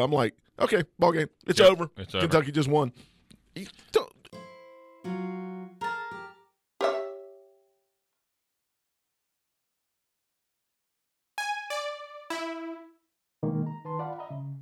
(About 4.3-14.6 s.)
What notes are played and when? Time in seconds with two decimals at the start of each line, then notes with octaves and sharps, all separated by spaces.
4.33 E4 C5
5.04 F#3 F4 F#4
5.81 G#4 A#4 A5
6.11 G4
6.81 G4 C#5 E5
11.38 G#5
11.70 D5
12.30 E4
13.43 B2 D#3 G#3 A#3
13.67 A#5
13.85 D#3 B4 A5 C6
13.99 F4 D5 F5 F#5 B5
14.18 D#5 E5 A#5 B5
14.30 C#3